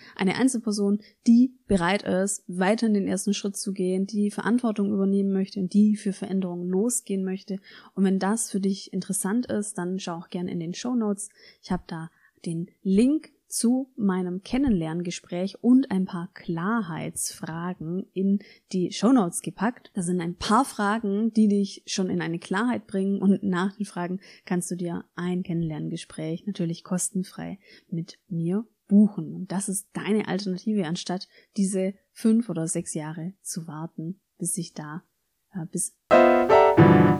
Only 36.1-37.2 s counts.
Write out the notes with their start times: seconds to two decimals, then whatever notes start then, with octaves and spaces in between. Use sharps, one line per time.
36.11 B3 F4 C5 D#5 E5
36.49 G4 A4 D5 E5 F#5 A#5
36.77 G2 B2 D3 E3 F3